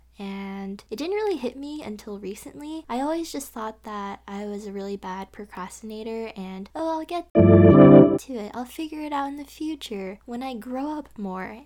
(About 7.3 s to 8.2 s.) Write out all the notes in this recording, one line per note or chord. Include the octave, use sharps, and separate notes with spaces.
G2 F3 A3 E4 D5
D3 G3 C4 E4